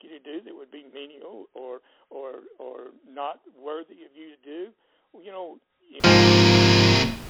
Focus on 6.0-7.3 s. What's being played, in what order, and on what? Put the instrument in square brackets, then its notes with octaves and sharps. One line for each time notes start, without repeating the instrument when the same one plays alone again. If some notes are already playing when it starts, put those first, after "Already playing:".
[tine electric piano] G#2 F3 [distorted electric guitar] C3 A#3